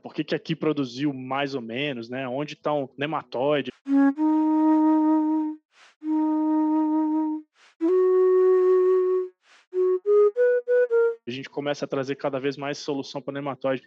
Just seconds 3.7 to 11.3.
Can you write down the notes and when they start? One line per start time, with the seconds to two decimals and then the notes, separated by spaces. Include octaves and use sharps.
3.87 C#4
4.17 D#4
6.03 D#4
7.81 E4
7.89 F#4
9.74 F#4
10.05 G#4
10.36 B4
10.67 B4
10.90 A#4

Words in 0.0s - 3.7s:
Por que, que aqui produziu mais ou menos, né? Onde estão nematóide?